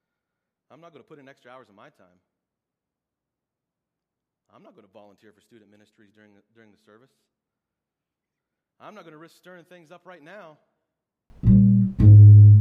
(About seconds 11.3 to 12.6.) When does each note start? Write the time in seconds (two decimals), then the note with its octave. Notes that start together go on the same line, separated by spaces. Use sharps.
11.43 A#2 G3
11.99 D2 G#2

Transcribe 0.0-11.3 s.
I'm not going to put in extra hours of my time. I'm not going to volunteer for student ministries during during the service. I'm not going to risk stirring things up right now.